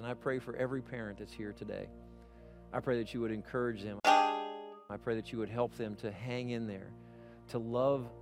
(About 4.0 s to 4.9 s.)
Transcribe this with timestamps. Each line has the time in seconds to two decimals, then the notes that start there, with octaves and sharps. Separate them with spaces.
4.05 G#3 D4 G4 G#4